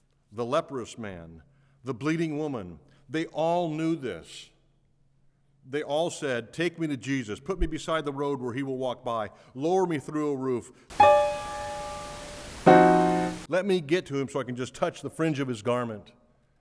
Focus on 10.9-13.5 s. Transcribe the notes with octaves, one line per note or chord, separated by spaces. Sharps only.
D5 G#5
F3 C4 D#4 F#4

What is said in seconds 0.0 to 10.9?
the leprous man, the bleeding woman, they all knew this. They all said, Take me to Jesus. Put me beside the road where he will walk by. Lower me through a roof.